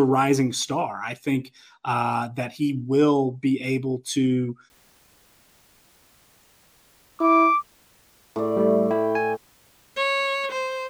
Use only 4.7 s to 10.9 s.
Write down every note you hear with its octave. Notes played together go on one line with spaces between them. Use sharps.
E4 D6
A2 D5
G3 A3
E4 G5
G#5
C#5
C5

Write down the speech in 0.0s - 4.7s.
rising star. I think uh, that he will be able to